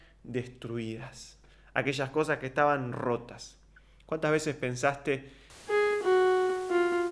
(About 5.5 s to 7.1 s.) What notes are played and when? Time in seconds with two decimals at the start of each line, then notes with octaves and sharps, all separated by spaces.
5.69 G#4
6.03 F#4
6.70 F4